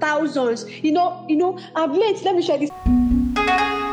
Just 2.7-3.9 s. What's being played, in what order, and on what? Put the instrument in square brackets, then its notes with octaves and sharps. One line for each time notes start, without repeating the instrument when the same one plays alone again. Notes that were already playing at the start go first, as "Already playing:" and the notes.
Already playing: [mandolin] F#4
[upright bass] B3
C#4
[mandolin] G#4
F#4
G#4